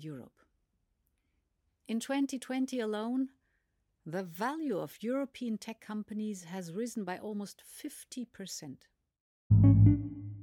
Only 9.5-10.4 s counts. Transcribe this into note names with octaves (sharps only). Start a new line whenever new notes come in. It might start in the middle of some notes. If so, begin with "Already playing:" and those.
Already playing: A1 G#2
C#4
D4